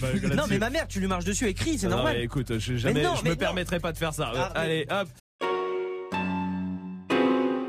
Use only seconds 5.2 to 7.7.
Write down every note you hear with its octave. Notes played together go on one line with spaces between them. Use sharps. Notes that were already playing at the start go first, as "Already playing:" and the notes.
F#4 A#4 C#5
F#2 A5
C4 C#4 F4 F#4 G#4 B4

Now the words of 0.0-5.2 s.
Bah, Non mais ma mère, tu lui marches dessus et crie, c'est Non, normal. mais écoute, je, jamais, non, je mais me non. permettrai pas de faire ça. Ah, Allez, hop.